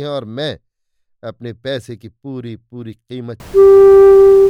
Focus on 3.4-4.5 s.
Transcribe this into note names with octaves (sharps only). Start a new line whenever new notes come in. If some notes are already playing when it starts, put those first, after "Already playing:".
G4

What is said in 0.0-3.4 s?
हैं और मैं अपने पैसे की पूरी पूरी कीमत